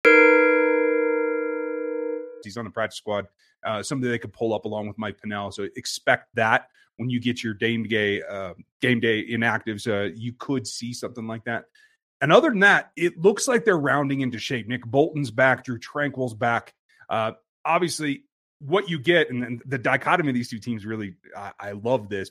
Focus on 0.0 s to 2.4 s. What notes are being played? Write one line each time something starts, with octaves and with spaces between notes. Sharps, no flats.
D#4 A#4 B4 G#6 C7 D7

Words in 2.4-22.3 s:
He's on the practice squad. Uh, something they could pull up along with Mike Pennel. So expect that when you get your game day uh, game day inactives, uh, you could see something like that. And other than that, it looks like they're rounding into shape. Nick Bolton's back, Drue Tranquill's back. Uh, obviously, what you get and the dichotomy of these two teams really, I, I love this